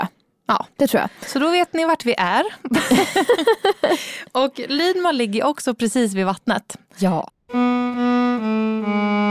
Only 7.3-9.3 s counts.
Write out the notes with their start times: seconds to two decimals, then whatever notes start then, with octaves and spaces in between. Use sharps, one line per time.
7.52 B3
7.97 B3
8.41 A3
8.85 G#3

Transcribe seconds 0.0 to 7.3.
jag. Ja. Det tror jag. Så då vet ni vart vi är. och Lydmar ligger också precis vid vattnet. Ja.